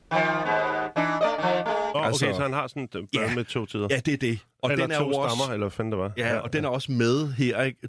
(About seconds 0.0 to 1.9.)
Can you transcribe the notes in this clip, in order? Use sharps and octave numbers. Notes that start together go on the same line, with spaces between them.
D#3 F3
D#2 G#2 B3
E3 D4 D#4
A3 D5 D#5
D#3 F3
G#3 A3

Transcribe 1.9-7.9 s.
Nå, okay, så han har sådan et blad Ja. med to tider. Ja, det er det. Og eller den er to også, stammer, eller hvad det var. Ja, og den er også med her, ikke?